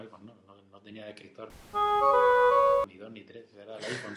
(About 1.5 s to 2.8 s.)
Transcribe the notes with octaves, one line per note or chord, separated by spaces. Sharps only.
G#4
C#5
B4
C#5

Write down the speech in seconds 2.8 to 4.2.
ni dos ni tres, era el iPhone